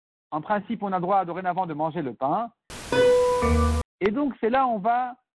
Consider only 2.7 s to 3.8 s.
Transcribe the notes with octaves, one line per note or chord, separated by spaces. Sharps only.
B4
D#2 A#3 D6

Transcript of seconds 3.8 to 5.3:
Et donc, c'est là où on va